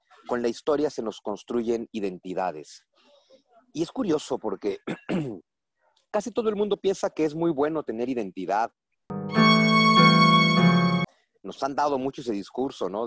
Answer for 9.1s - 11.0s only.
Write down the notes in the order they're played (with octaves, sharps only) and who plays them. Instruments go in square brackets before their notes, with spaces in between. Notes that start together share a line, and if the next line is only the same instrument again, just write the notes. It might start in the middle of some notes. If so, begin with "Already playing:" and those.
Already playing: [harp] G#2 B2 D#3 G3
[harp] A2 E3 A3 D4 G4 [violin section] C#6
[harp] E3 G3 C4 F4
F#2 C#3 F3 G#3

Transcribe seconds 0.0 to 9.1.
con la historia se nos construyen identidades. Y es curioso porque casi todo el mundo piensa que es muy bueno tener identidad.